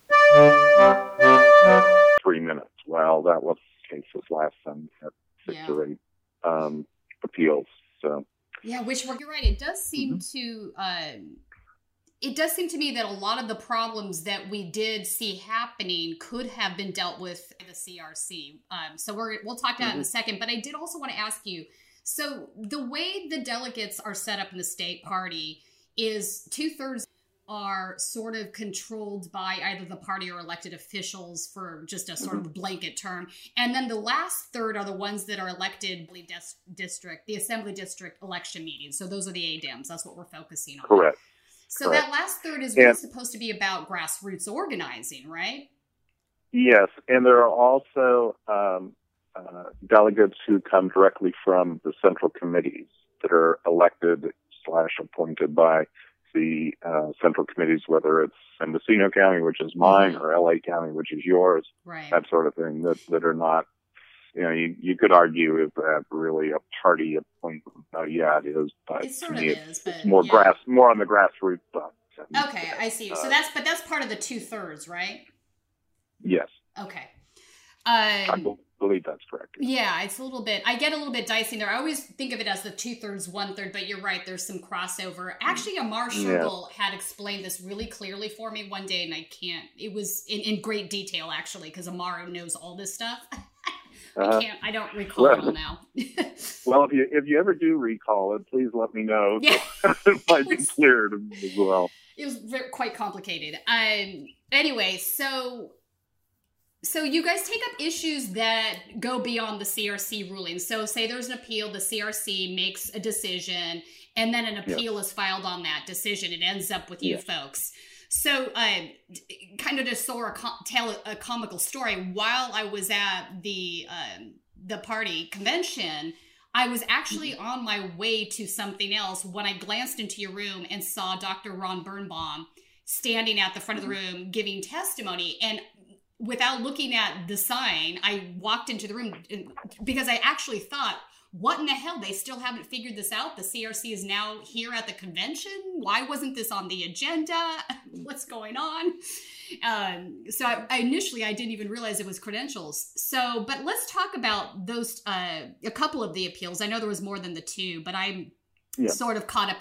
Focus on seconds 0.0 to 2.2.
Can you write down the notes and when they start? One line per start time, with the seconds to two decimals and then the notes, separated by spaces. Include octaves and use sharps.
0.11 D5
0.33 D3
0.76 G3 C4
1.20 C3 D5
1.63 F#3 B3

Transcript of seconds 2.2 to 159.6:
three minutes. Well, that was the case this last time. Six Yeah. or eight um, appeals. So Yeah, which you're right. It does seem Mm-hmm. to. Um, it does seem to me that a lot of the problems that we did see happening could have been dealt with by the CRC. Um, so we're we'll talk about Mm-hmm. in a second. But I did also want to ask you. So the way the delegates are set up in the state party is two thirds are sort of controlled by either the party or elected officials for just a sort Mm-hmm. of blanket term. And then the last third are the ones that are elected by dis- district, the assembly district election meetings. So those are the ADEMs. That's what we're focusing on. correct. So correct. that last third is really And- supposed to be about grassroots organizing, right? Yes, and there are also um, uh, delegates who come directly from the central committees that are elected slash appointed by the uh, central committees, whether it's Mendocino County, which is mine, Mhm. or LA County, which is yours, Right. that sort of thing. That that are not, you know, you, you could argue is that really a party appointment? Uh, yeah, it is, but It sort of me, is, but it's more yeah. grass, more on the grassroots stuff. Okay, I see. So Uh, that's but that's part of the two thirds, right? Yes, Okay. Um, believe that's correct. Yeah, it's a little bit. I get a little bit dicey there. I always think of it as the two thirds, one third, but you're right. There's some crossover. Actually, Amar Yeah. Had explained this really clearly for me one day, and I can't. It was in, in great detail, actually, because Amar knows all this stuff. I Uh, can't. I don't recall it now. well, if you if you ever do recall it, please let me know. Yeah. it might be clear to me as well. it was quite complicated. Um. Anyway, so so you guys take up issues that go beyond the CRC ruling. So say there's an appeal, the CRC makes a decision, and then an appeal is filed on that decision. It ends up with you Yeah. folks. So, uh, kind of to sort of com- tell a comical story. While I was at the um, the party convention, I was actually on my way to something else when I glanced into your room and saw Dr. Ron Birnbaum standing at the front of the room giving testimony. And without looking at the sign, I walked into the room because I actually thought, what in the hell? They still haven't figured this out. The CRC is now here at the convention. Why wasn't this on the agenda? What's going on? Um, so I, I initially I didn't even realize it was credentials. So, but let's talk about those uh, a couple of the appeals. I know there was more than the two, but I'm Yeah. sort of caught up